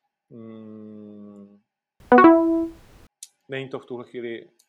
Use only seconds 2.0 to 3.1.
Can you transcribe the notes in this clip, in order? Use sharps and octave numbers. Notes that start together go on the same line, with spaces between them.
B3
F#4
E4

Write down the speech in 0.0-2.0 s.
mm,